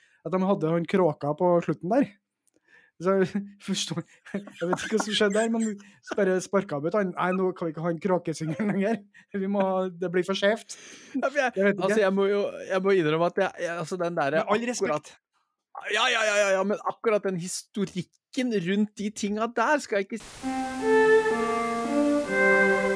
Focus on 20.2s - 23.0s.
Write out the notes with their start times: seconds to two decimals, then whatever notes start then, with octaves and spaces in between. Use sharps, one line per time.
20.43 C4
20.83 A4
21.34 A#3
21.88 D4
22.27 G3 C5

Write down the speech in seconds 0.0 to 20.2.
at de hadde han kråka på slutten der. Så jeg forstår Jeg vet ikke hva som skjedde der, men bare sparka ut han. Nei, nå kan vi ikke ha en kråkesynger lenger. Vi må, det blir for skjevt. Jeg, altså, jeg må jo jeg må innrømme at jeg, jeg, altså den derre Med all respekt. Ja, ja, ja, ja, ja, men akkurat den historikken rundt de tinga der skal jeg ikke